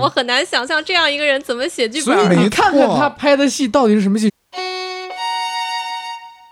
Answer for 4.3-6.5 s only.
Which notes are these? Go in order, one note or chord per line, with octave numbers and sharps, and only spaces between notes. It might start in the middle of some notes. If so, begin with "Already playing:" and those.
F#4
F#5 A#5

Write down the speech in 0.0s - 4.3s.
我很难想象这样一个人怎么写剧本。所以你看看他拍的戏到底是什么戏？